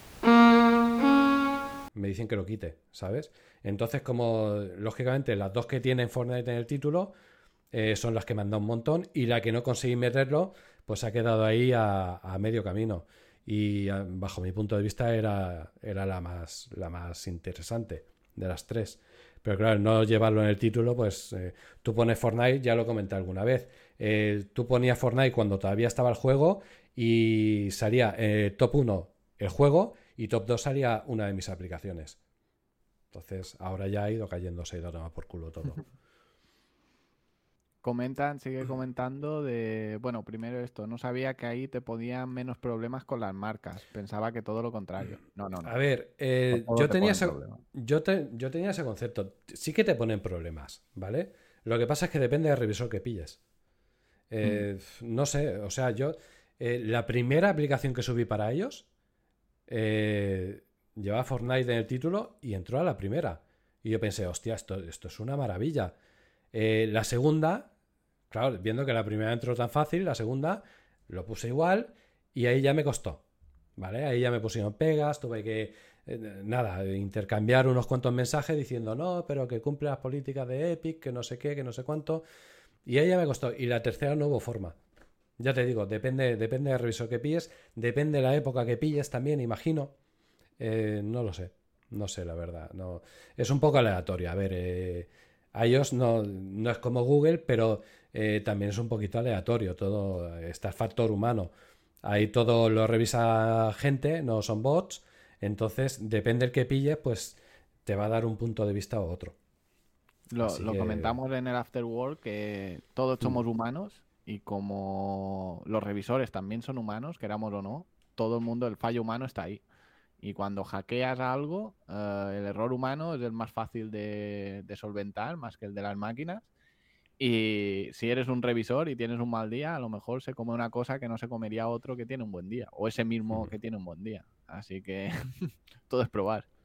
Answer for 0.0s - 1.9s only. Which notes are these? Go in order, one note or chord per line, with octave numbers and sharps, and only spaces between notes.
A#3
C#4